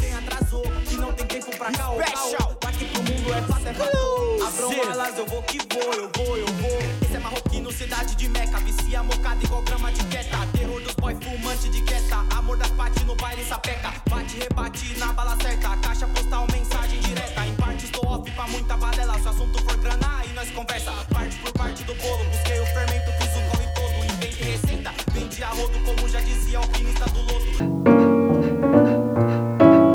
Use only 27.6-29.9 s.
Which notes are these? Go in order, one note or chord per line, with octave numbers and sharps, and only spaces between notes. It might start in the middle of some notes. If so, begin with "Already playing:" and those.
Already playing: F#2 C#3 E3
G2 E3 A#3 C#4
E2 D3
C#4
A#2 B3 D4
A#2
G2 E3 C#4 E4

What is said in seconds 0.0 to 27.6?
Sem atrasou, e não tem tempo pra caô, caô. Daqui pro mundo é fato, é fator. Abram alas, eu vou que vou, eu vou, eu vou. Esse é marroquino, cidade de Meca. Vicia mocada igual grama de queta. Terror dos boy fumante de queta. Amor das pati no baile sapeca. Bate, rebate na bala certa. Caixa postal, mensagem direta. Em parte estou off pra muita balela. Se o assunto for grana, aí nós conversa. Parte por parte do bolo. Busquei o fermento, recinta. Vende a rodo, como já dizia alpinista do lodo.